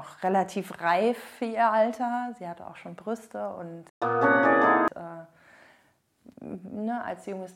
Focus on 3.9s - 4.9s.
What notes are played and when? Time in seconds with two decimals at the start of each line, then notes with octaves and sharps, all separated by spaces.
4.02 A#2 A#3 B3
4.21 C3 C#4 D4 F#5
4.43 E3 G#4 D5
4.61 D3 A#3 D#4 E4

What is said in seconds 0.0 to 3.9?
auch relativ reif für ihr Alter. Sie hatte auch schon Brüste und